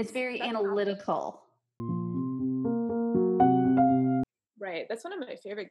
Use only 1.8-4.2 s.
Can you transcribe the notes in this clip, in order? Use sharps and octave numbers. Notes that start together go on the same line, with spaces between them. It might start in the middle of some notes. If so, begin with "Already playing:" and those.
Already playing: A#2 C6
F3
C3
C3
A#3
A#3
F#3
C3 F#5
C3
F5
C3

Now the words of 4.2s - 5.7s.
right that's one of my favorite